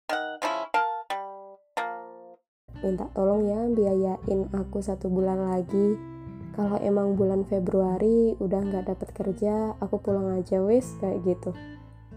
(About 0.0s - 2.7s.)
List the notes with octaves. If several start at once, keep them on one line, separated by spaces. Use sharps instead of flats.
D#3 F#5
C#3 F3 C#4 E4
A#4 F5 A5
G3
F3 A#3